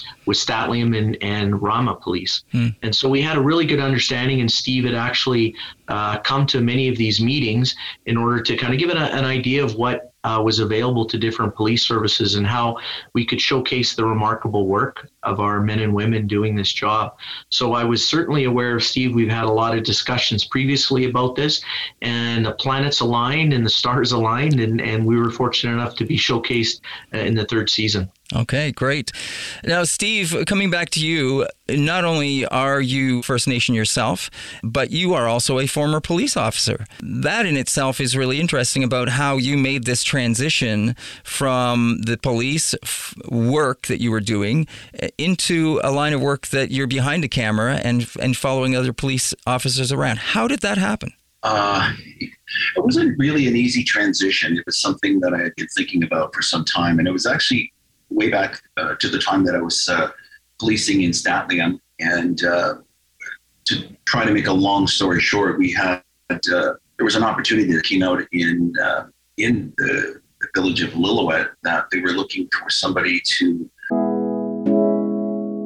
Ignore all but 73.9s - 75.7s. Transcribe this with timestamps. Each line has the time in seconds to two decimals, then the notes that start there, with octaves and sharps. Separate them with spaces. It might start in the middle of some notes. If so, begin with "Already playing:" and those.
Already playing: G#3 B3 E4 G#4
74.66 G#3 C#4 E4